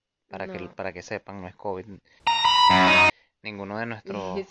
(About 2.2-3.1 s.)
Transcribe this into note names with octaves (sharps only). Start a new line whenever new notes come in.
A#5
B5
F#2
D#4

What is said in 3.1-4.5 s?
Ninguno de nuestros.